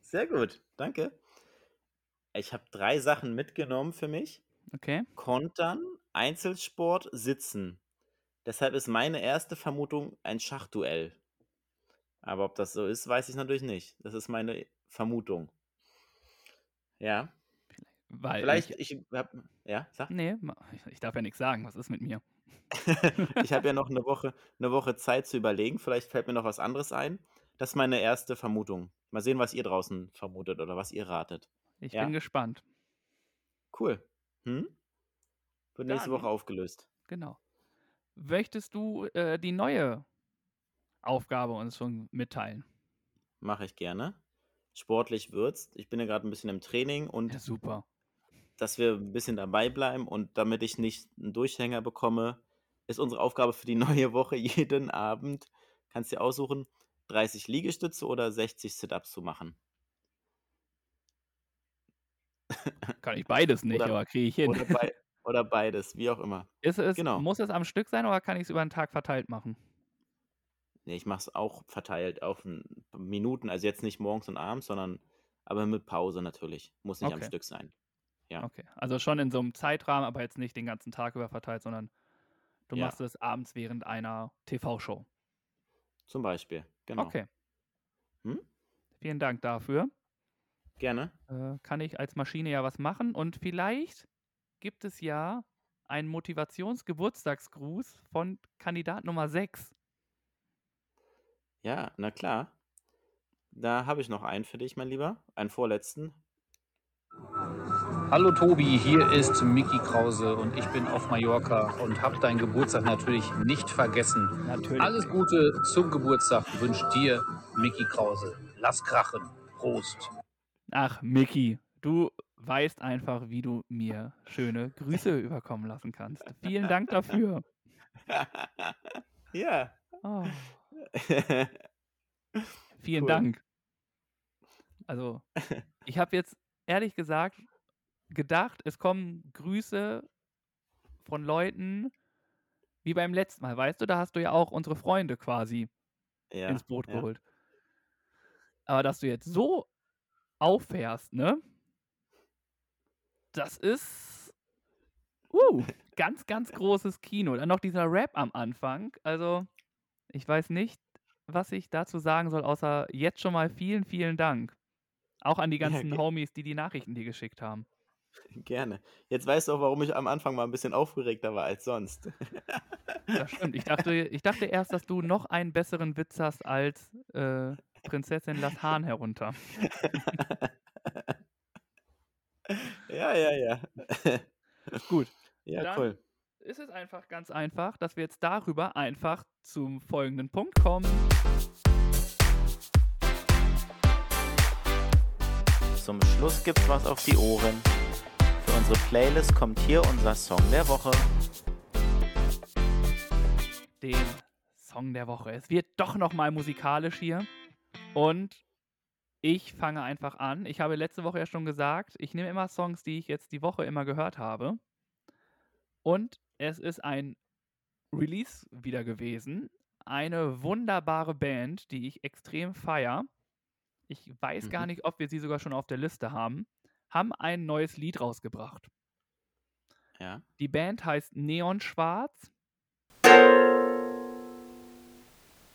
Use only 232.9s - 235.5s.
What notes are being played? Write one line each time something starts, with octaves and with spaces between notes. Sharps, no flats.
B3 F4 A4 A#4 C5 C#5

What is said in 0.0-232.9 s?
Sehr gut. Danke. Ich habe drei Sachen mitgenommen für mich. Okay. Kontern, Einzelsport, Sitzen. Deshalb ist meine erste Vermutung ein Schachduell. Aber ob das so ist, weiß ich natürlich nicht. Das ist meine Vermutung. Ja. Weil Vielleicht, ich, ich hab, ja, sag. Nee, ich darf ja nichts sagen. Was ist mit mir? ich habe ja noch eine Woche, eine Woche Zeit zu überlegen. Vielleicht fällt mir noch was anderes ein. Das ist meine erste Vermutung. Mal sehen, was ihr draußen vermutet oder was ihr ratet. Ich ja? bin gespannt. Cool. Hm? Wird nächste Woche aufgelöst. Genau. Möchtest du äh, die neue Aufgabe uns schon mitteilen? Mache ich gerne. Sportlich wird's. Ich bin ja gerade ein bisschen im Training und ja, super. Dass wir ein bisschen dabei bleiben und damit ich nicht einen Durchhänger bekomme, ist unsere Aufgabe für die neue Woche jeden Abend, kannst du dir aussuchen, 30 Liegestütze oder 60 Sit-Ups zu machen. Kann ich beides nicht, oder, aber kriege ich hin. Oder, bei, oder, beides, wie auch immer. Ist es, genau. Muss es am Stück sein oder kann ich es über den Tag verteilt machen? Nee, ich mache es auch verteilt auf Minuten, also jetzt nicht morgens und abends, sondern aber mit Pause natürlich. Muss nicht okay. am Stück sein. Ja. Okay, also schon in so einem Zeitrahmen, aber jetzt nicht den ganzen Tag über verteilt, sondern du ja. machst es abends während einer TV-Show. Zum Beispiel, genau. Okay. Hm? Vielen Dank dafür. Gerne. Äh, kann ich als Maschine ja was machen und vielleicht gibt es ja einen Motivationsgeburtstagsgruß von Kandidat Nummer 6. Ja, na klar. Da habe ich noch einen für dich, mein Lieber. Einen vorletzten. Hallo Tobi, hier ist Mickey Krause und ich bin auf Mallorca und habe deinen Geburtstag natürlich nicht vergessen. Natürlich. Alles Gute zum Geburtstag wünscht dir Mickey Krause. Lass krachen. Prost. Ach, Mickey, du weißt einfach, wie du mir schöne Grüße überkommen lassen kannst. Vielen Dank dafür. ja. Oh. Vielen cool. Dank. Also, ich habe jetzt ehrlich gesagt gedacht, es kommen Grüße von Leuten wie beim letzten Mal. Weißt du, da hast du ja auch unsere Freunde quasi ja, ins Boot ja. geholt. Aber dass du jetzt so auffährst, ne? Das ist uh, ganz, ganz großes Kino. Dann noch dieser Rap am Anfang. Also, ich weiß nicht, was ich dazu sagen soll, außer jetzt schon mal vielen, vielen Dank. Auch an die ganzen ja, Homies, die die Nachrichten dir geschickt haben. Gerne. Jetzt weißt du auch, warum ich am Anfang mal ein bisschen aufgeregter war als sonst. Das stimmt. Ich dachte, ich dachte erst, dass du noch einen besseren Witz hast als äh, Prinzessin Lass Hahn herunter. ja, ja, ja. Gut. Ja, Dann cool. Ist es einfach ganz einfach, dass wir jetzt darüber einfach zum folgenden Punkt kommen. Zum Schluss gibt's was auf die Ohren. Für unsere Playlist kommt hier unser Song der Woche. Den Song der Woche. Es wird doch nochmal musikalisch hier. Und ich fange einfach an. Ich habe letzte Woche ja schon gesagt, ich nehme immer Songs, die ich jetzt die Woche immer gehört habe. Und es ist ein Release wieder gewesen. Eine wunderbare Band, die ich extrem feier. Ich weiß mhm. gar nicht, ob wir sie sogar schon auf der Liste haben. Haben ein neues Lied rausgebracht. Ja. Die Band heißt Neon Schwarz.